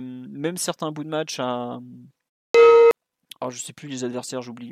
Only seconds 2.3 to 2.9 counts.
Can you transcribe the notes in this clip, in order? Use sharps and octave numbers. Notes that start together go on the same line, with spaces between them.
A#4